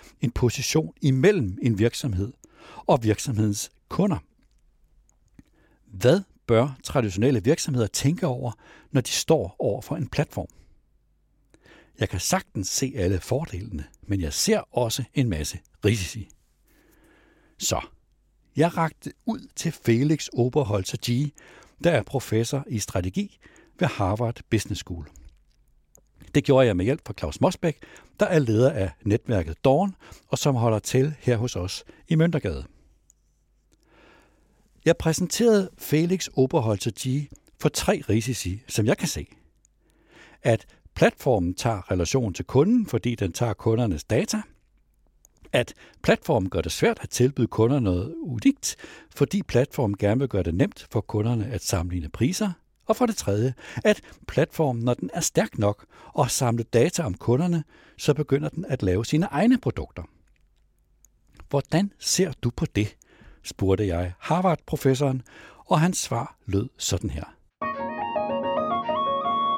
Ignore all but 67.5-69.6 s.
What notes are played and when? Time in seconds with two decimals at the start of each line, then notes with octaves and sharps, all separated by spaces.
67.61 D#5 C#6
67.75 C#5 A#5
67.89 D#5
67.98 G#5
68.02 A#5
68.15 D#5 G#5
68.29 C#5 A#5
68.42 C#5 A#5
68.57 D#5 D#6
68.70 F5 C#6
68.84 D#5 A#5
68.96 C#6
69.06 C#5
69.21 D#6
69.24 F5 C#6